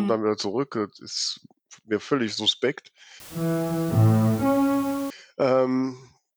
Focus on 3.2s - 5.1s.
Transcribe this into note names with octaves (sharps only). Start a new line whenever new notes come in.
E3
A2
C#4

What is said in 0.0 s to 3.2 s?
und dann wieder zurück, das ist mir völlig suspekt.